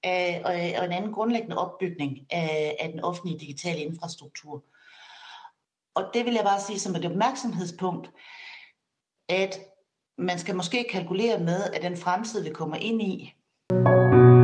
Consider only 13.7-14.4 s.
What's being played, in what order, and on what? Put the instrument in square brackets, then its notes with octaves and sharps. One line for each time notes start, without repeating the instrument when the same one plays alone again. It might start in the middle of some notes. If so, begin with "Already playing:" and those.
Already playing: [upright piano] B2 F#3
B2 C#5
B2